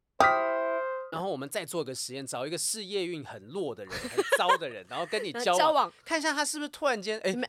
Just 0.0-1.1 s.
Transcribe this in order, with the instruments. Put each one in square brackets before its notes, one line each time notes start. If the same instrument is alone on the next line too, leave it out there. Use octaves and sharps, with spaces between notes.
[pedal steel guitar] E4 [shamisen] G4 [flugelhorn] C5 [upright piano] D#6 F6 B6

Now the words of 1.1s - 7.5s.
然后我们再做个实验，找一个事业运很弱的人、 很糟的人，然后跟你交往，交往看一下他是不是突然间哎